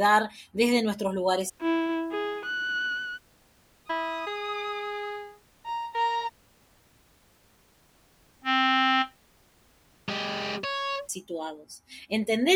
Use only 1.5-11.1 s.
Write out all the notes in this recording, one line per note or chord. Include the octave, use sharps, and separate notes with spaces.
E4
G#4
F#6
E4 D#6
G#4
A#5
A#4 A#5
C4
G#3 G4
C#5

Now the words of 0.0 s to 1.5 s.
dar desde nuestros lugares